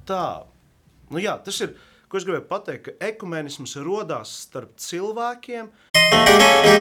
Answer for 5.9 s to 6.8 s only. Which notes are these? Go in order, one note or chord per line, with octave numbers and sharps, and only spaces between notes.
D#5 C6
D#2 A3
G#3 A#3 G4 D5 F#5
A#3 C#4 A4 G#5
G#3 A#3 D#4 G4